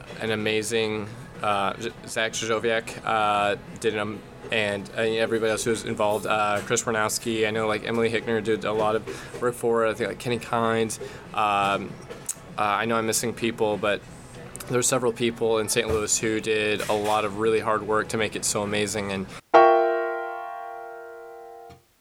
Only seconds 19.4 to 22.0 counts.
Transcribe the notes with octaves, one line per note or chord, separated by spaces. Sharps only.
F4 A#4 E5 G5 C#6